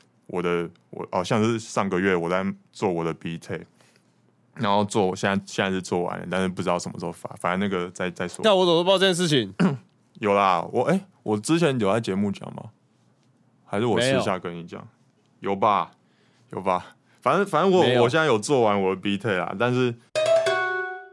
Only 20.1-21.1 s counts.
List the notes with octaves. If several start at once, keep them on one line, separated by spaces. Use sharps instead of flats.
D#5
E5
A5
F#4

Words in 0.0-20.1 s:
我的，我哦，像是上个月我在做我的 B T，然后做现在现在是做完了，但是不知道什么时候发，反正那个再再说。那我怎么知道这件事情？有啦，我哎、我之前有在节目讲吗？还是我私下跟你讲？有吧，有吧。反正反正我我现在有做完我的 B T 啦，但是